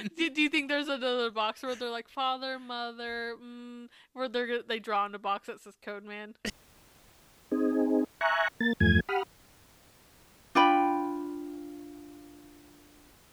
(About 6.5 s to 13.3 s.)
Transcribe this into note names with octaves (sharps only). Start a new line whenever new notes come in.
C4 D#4 G#4
E5 G#5 A#5 C#6 F#6
A#3 A6
E2 G2 F3 A3 G#5 G#6
G4 F#5 B5 D#6 F6
D4 F4 G5 B5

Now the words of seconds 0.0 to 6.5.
Do, do you think there's another box where they're like father, mother, mm, where they're they draw in a box that says code man?